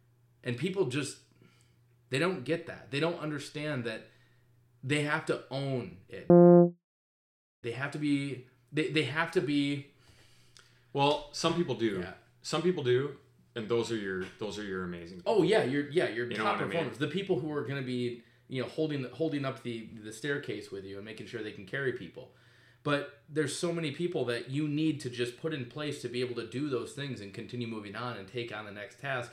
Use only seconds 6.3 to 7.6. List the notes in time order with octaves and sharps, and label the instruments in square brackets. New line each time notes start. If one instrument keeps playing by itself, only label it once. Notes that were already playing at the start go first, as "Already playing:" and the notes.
Already playing: [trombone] F3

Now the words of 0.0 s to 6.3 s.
and people just they don't get that. They don't understand that they have to own it.